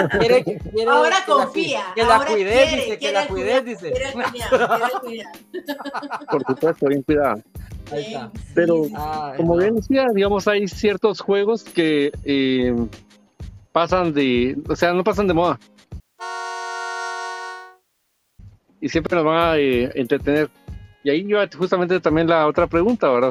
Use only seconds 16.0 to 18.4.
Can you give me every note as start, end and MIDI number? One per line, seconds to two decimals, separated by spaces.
16.21 17.74 66
16.21 17.74 70
16.21 17.74 77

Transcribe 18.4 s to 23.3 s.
y siempre nos van a eh, entretener y ahí yo justamente también la otra pregunta, ¿verdad?